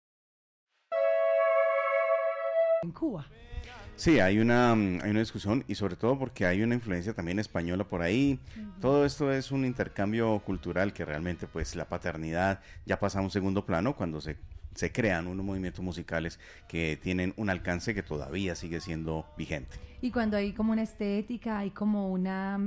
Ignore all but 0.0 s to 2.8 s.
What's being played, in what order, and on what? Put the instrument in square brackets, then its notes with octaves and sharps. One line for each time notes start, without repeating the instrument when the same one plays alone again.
[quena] C#5 [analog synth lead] E5